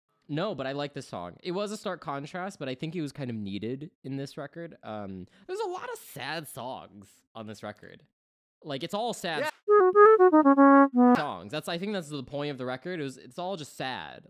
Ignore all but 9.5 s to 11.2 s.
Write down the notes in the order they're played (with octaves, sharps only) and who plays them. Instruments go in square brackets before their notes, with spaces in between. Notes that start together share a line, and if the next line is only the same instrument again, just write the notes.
[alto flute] G#4
F#4
G#4
A4
F#4
D#4
C#4
C#4
B3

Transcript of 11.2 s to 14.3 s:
songs. That's I think that's the point of the record. It was it's all just sad.